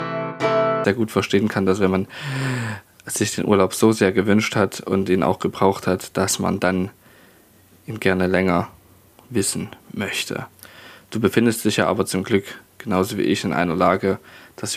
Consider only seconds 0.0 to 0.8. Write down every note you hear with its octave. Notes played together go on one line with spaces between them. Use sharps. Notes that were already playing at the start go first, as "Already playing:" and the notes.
Already playing: C3 E3 A3 A4
C3 E3 A3 E4 A4